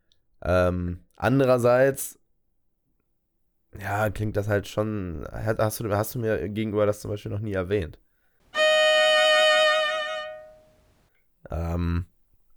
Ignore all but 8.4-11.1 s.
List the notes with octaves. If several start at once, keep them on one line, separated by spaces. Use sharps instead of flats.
D#5 F#5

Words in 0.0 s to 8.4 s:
Ähm, andererseits, ja, klingt das halt schon, hast du, hast du mir gegenüber das zum Beispiel noch nie erwähnt.